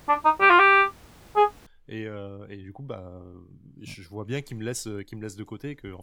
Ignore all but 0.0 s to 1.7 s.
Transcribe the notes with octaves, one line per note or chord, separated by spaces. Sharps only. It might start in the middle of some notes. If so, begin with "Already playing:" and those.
D4
D#4
G4
F4
G4
G#4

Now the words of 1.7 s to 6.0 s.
et, euh, et du coup bah je, je vois bien qu'il me laisse, qu'il me laisse de côté et que en